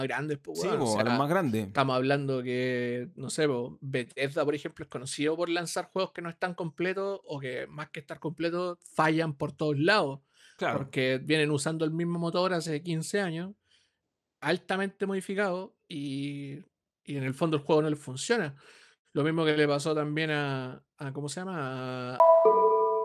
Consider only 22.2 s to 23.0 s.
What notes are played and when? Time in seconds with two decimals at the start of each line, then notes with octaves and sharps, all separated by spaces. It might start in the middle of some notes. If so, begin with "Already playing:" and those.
Already playing: E5 B5
22.45 A4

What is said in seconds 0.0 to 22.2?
grandes. pues, sí. O po, a los más grandes. Estamos hablando que, no sé, po, Bethesda, por ejemplo, es conocido por lanzar juegos que no están completos o que más que estar completos fallan por todos lados. Claro. Porque vienen usando el mismo motor hace 15 años, altamente modificado, y, y en el fondo el juego no le funciona. Lo mismo que le pasó también a, a ¿cómo se llama?